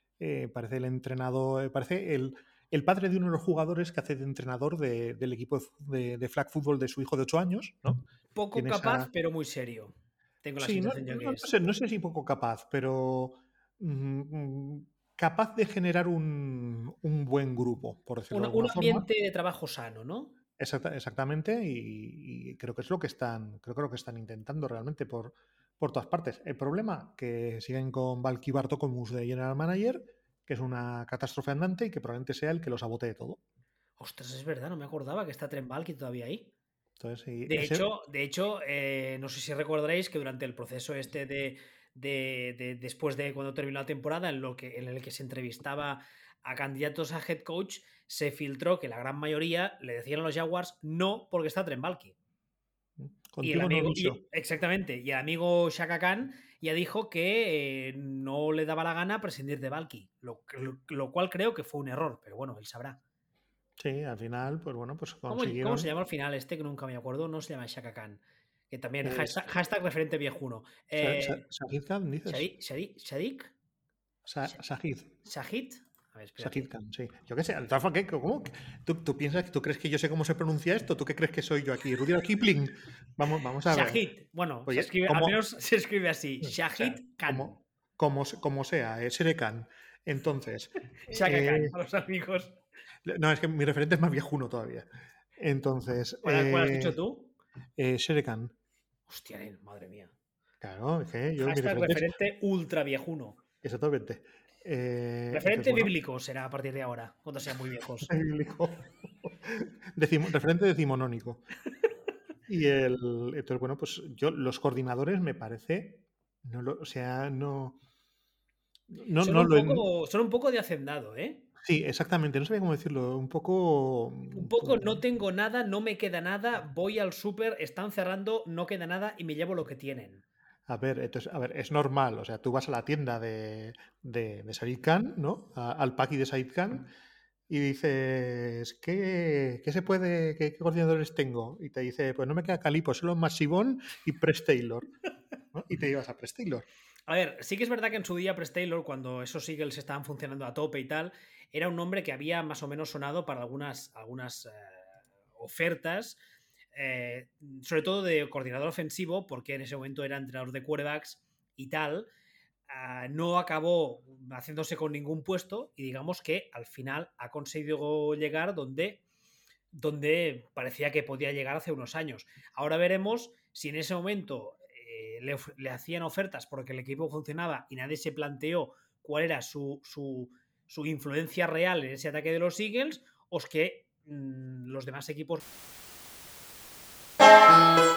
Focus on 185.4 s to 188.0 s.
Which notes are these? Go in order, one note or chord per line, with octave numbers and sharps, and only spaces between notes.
G#3 C4 D4
E3
B4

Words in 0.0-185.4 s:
eh, parece el entrenador, eh, parece el, el, padre de uno de los jugadores que hace de entrenador del equipo de, flag football de su hijo de 8 años, ¿no? Poco capaz, pero muy serio. Tengo la sensación no, sé, no, sé, si poco capaz, pero mm, capaz de generar un, un, buen grupo, por decirlo un, Un ambiente de trabajo sano, ¿no? exactamente, y, creo que es lo que están, creo que lo que están intentando realmente por, por todas partes. El problema que siguen con Valky Bartokomus de General Manager, que es una catástrofe andante y que probablemente sea el que lo sabotee todo. Ostras, es verdad, no me acordaba que está Trent Valky todavía ahí. de, hecho, de hecho, eh, no sé si recordaréis que durante el proceso este de, de, después de cuando terminó la temporada, en, lo que, en el que se entrevistaba a candidatos a head coach, se filtró que la gran mayoría le decían a los Jaguars no porque está Trent Valky y el amigo, exactamente. Y el amigo Shaka Khan ya dijo que eh, no le daba la gana prescindir de Valky, lo, cual creo que fue un error, pero bueno, él sabrá. Sí, al final, pues bueno, pues consiguieron... ¿Cómo, se llama al final este? Que nunca me acuerdo, no se llama Shaka Khan. Que también, hashtag, referente viejuno. Eh, ¿Shahid Khan dices? ¿Shahid? ¿Shahid? Shahid. ¿Shahid? Shahid Khan, sí. Yo qué sé, ¿qué? ¿Cómo? ¿Tú, ¿Tú, piensas, ¿Tú crees que yo sé cómo se pronuncia esto? ¿Tú qué crees que soy yo aquí? Rudyard Kipling. Vamos, vamos a ver. Shahid. Bueno, se escribe, al menos se escribe así. Shahid Khan. Como, como, como sea, es Shere Khan. Entonces. Shaka eh, Khan, a los amigos. No, es que mi referente es más viejuno todavía. Entonces. ¿Cuál, has dicho tú? Eh, Shere Khan. Hostia, madre mía. Claro, es que yo. Hashtag referente ultra viejuno. Exactamente. Eh, referente bíblico será a partir de ahora, cuando sean muy viejos. referente decimonónico. Y el. Entonces, bueno, pues yo, los coordinadores me parece. No lo, o sea, no. No, son, un poco, son un poco de hacendado, ¿eh? Sí, exactamente, no sabía cómo decirlo. Un poco. Un poco no tengo nada, no me queda nada, voy al súper, están cerrando, no queda nada y me llevo lo que tienen. A ver, entonces, a ver, es normal. O sea, tú vas a la tienda de, de, Said Khan, ¿no? al paqui de Said Khan y dices, ¿qué, qué se puede, qué, coordinadores tengo? Y te dice, pues no me queda Calipo, solo Masivón y Press Taylor. Y te llevas a Press Taylor. A ver, sí que es verdad que en su día Press Taylor, cuando esos Eagles estaban funcionando a tope y tal, era un nombre que había más o menos sonado para algunas, algunas eh, ofertas, eh, sobre todo de coordinador ofensivo, porque en ese momento era entrenador de quarterbacks y tal. Ah, no acabó haciéndose con ningún puesto y digamos que al final ha conseguido llegar donde, donde parecía que podía llegar hace unos años. Ahora veremos si en ese momento eh, le, hacían ofertas porque el equipo funcionaba y nadie se planteó cuál era su, su, su influencia real en ese ataque de los Eagles o es que los demás equipos